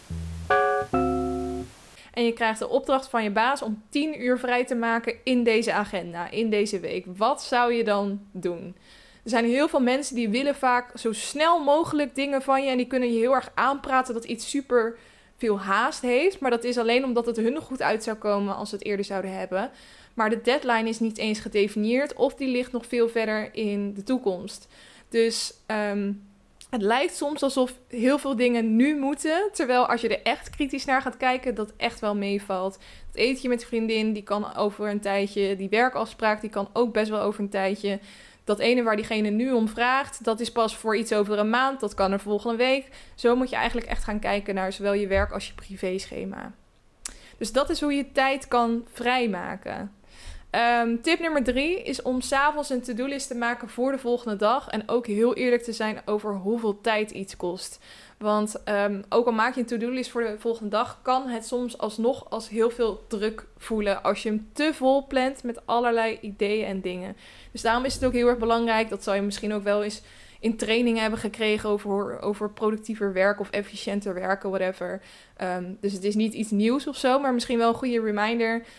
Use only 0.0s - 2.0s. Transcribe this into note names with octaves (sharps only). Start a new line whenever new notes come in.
E2
G#4 C#5 F#5 D6 F#6 G#6
D2 C4 F#4 F5 E6